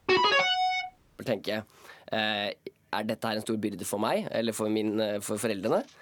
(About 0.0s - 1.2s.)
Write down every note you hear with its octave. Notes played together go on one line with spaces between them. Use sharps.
F#4
B5
G#4
C#5
F#5